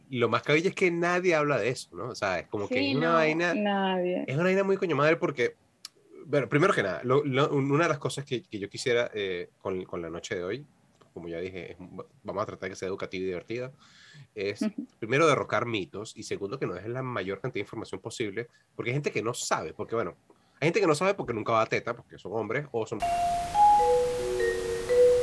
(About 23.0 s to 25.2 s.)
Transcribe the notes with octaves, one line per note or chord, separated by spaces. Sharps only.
F5
G#5
B4
F#4
A#4
B4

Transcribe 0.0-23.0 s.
lo, más cabilla es que nadie habla de eso, ¿no? O sea, es como que es una vaina... Nadie. Es una vaina muy coño madre porque... Bueno, primero que nada, una de las cosas que, que yo quisiera eh, con, con la noche de hoy, como ya dije, vamos a tratar que sea educativa y divertida, es primero derrocar mitos y segundo que nos dejen la mayor cantidad de información posible, porque hay gente que no sabe, porque bueno, hay gente que no sabe porque nunca va a teta, porque son hombres o son